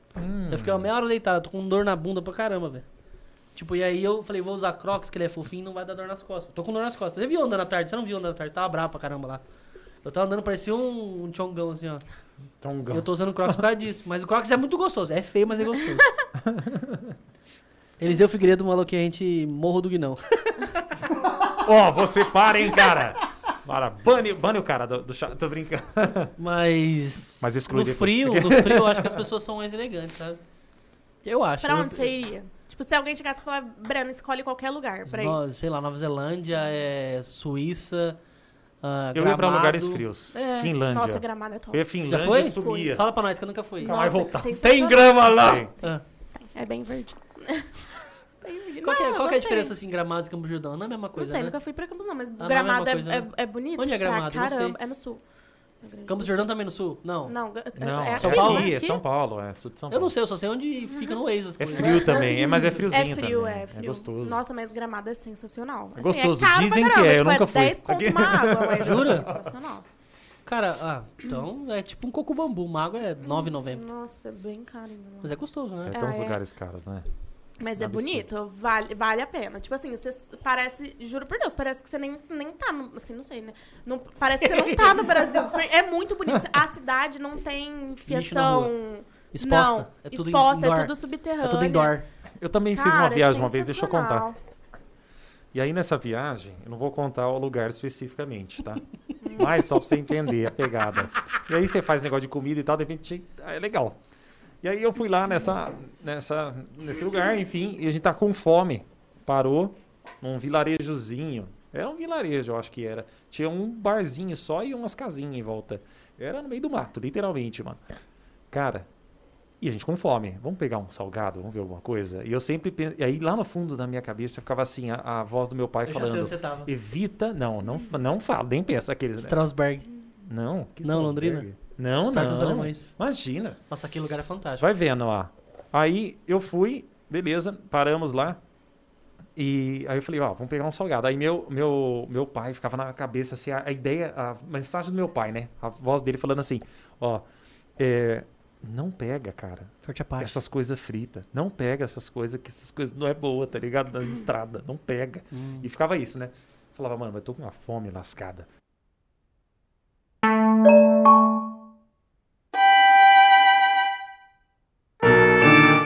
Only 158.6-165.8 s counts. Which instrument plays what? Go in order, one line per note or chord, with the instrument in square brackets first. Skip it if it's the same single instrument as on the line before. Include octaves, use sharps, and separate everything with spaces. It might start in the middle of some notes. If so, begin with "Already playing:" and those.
[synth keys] A3
[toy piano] D5 A#5
G#5 A5 C#6
[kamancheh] G5 B5
[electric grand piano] B1 [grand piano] B2 A#4 [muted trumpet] A4
[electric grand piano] A#2 D3 D#3 [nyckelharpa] D6 [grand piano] E7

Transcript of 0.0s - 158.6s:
Hum. Eu fiquei uma meia hora deitado, tô com dor na bunda pra caramba, velho. Tipo, e aí eu falei, vou usar Crocs, que ele é fofinho e não vai dar dor nas costas. Tô com dor nas costas. Você viu andando à tarde? Você não viu andando à tarde? Tava bravo pra caramba lá. Eu tava andando, parecia um, um chongão, assim, ó. Tongão. E eu tô usando Crocs por causa disso. Mas o Crocs é muito gostoso. É feio, mas é gostoso. Eliseu Figueiredo falou que a gente morro do guinão. Ó, você para, hein, cara. Para, bane, bane o cara do, do chat. Tô brincando. Mas. Mas exclui No depois. frio, no frio eu acho que as pessoas são mais elegantes, sabe? Eu acho. Pra Eu- onde você iria? Tipo, se alguém chegasse e falar, Breno, escolhe qualquer lugar pra ir. Sei lá, Nova Zelândia, é, Suíça. Ah, Eu ia pra Gramado. lugares frios. É. Finlândia. Nossa, gramado é top. Eu ia Finlândia Já foi? e subia. Fala pra nós que eu nunca fui. Nossa, voltar. sensacional. grama lá! Ah, É bem verde. Qual, que é, Não, qual que é a diferença assim, Gramados e Campos do Jordão? Não é a mesma Não coisa, sei, né? nunca fui pra Campos não, mas não é a Gramado mesma é, coisa, é- né? é bonito Onde é Gramado? Não caramba. É no sul. Campos do. Jordão também no sul? Não. Não, Não, é, São é Paulo? aqui, Aqui, é. São Paulo, é sul de São Paulo. Eu não sei, eu só sei onde fica no Waze É frio também, é, mas é friozinho É frio, também. é frio. gostoso. Nossa, mas Gramado é sensacional. É gostoso. Assim, é caro Dizem pra que é, eu tipo, nunca é fui. 10 conto uma água, mas Jura? é sensacional. Cara, ah, então é tipo um coco bambu. Uma água é R$ 9,90. Nossa, é bem caro ainda. Mas é gostoso, né? É, tem uns Ah, é. lugares caros, né? Mas é bonito, vale, vale a pena. Tipo assim, você parece, juro por Deus, parece que você nem, nem tá no. Assim, não sei, né? Não, parece que você não tá no Brasil. É muito bonito. A cidade não tem fiação. Exposta. Não, é tudo exposta, indoor. é tudo subterrâneo. É tudo indoor. Eu também fiz Cara, uma é viagem uma vez, deixa eu contar. E aí nessa viagem, eu não vou contar o lugar especificamente, tá? Mas só pra você entender a pegada. E aí você faz negócio de comida e tal, de repente é legal. E aí eu fui lá nessa, nessa, nesse lugar, enfim, e a gente tá com fome. Parou num vilarejozinho. Era um vilarejo, eu acho que era. Tinha um barzinho só e umas casinhas em volta. Era no meio do mato, literalmente, mano. Cara, e a gente com fome. Vamos pegar um salgado, vamos ver alguma coisa. E eu sempre penso. E aí lá no fundo da minha cabeça ficava assim, a, a voz do meu pai Eu já sei onde falando. você tava. Evita. Não, não, não fala, nem pensa aqueles. Né? Strasberg. Não, que Não? Londrina? Não, não. alemães. Imagina. Nossa, aquele lugar é fantástico. Vai vendo lá. Aí eu fui, beleza, paramos lá. E aí eu falei, ó, vamos pegar um salgado. Aí meu, meu, meu pai ficava na cabeça assim, a, a ideia, a mensagem do meu pai, né? A voz dele falando assim, ó, é, não pega, cara, Forte a parte. essas coisas fritas. Não pega essas coisas, que essas coisas não é boa, tá ligado? Nas estradas, não pega. Hum. E ficava isso, né? Falava, mano, eu tô com uma fome lascada.